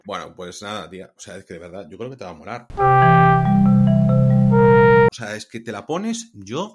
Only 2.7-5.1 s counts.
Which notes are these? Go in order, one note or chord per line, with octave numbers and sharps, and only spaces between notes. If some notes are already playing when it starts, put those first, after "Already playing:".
C3 G4
E3
C3
G3
C3
E3
C3
G3
A#2 A#4
F3